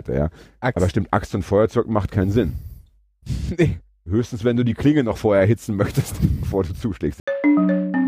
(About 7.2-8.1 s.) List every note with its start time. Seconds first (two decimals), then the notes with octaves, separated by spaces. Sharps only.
7.27 C#5
7.44 D4
7.57 F#3
7.69 C#5
7.94 C4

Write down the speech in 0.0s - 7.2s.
bitte, ja. Axt. Aber stimmt, Axt und Feuerzeug macht keinen Sinn. nee. Höchstens, wenn du die Klinge noch vorher erhitzen möchtest, bevor du zuschlägst.